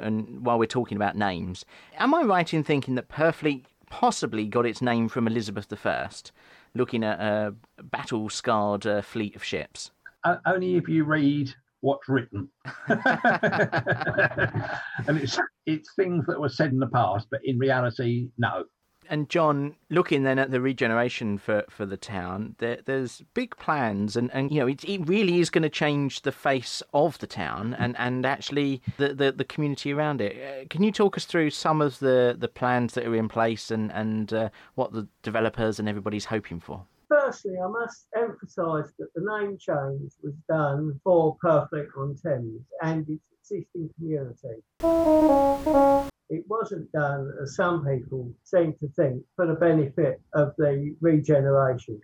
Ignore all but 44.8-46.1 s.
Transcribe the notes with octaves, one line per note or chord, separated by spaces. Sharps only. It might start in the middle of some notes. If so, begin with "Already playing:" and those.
E4
D#4
D#4
C#4
D#4
C#4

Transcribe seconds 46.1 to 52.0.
It wasn't done, as some people seem to think, for the benefit of the regeneration